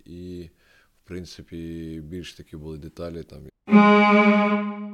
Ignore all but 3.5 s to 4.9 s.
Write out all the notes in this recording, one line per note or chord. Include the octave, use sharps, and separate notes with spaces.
G#3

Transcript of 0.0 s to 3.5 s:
І, в принципі, більш такі були деталі там.